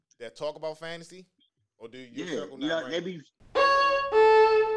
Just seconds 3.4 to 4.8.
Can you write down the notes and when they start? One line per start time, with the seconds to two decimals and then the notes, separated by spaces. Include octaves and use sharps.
3.56 C#5
4.13 A4